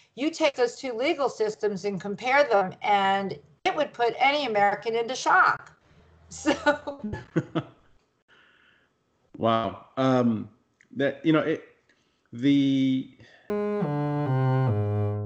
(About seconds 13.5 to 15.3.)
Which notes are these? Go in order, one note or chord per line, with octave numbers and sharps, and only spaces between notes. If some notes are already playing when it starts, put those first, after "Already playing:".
Already playing: G#3
D3
C3
G#2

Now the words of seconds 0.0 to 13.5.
You take those two legal systems and compare them, and it would put any American into shock. So. wow. Um, that you know it, the